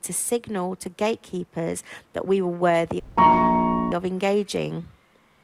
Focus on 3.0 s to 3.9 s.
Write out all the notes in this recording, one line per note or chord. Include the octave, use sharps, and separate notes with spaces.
A#1 A#5 C#6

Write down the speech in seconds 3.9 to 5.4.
of engaging.